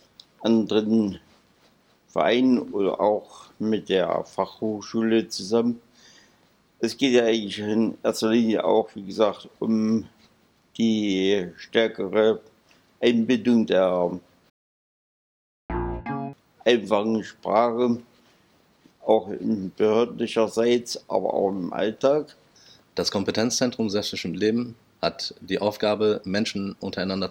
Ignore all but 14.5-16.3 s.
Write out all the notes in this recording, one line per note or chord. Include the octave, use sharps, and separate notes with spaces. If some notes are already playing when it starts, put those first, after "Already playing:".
A#1 F2 A#2
C#3 A#3 G#5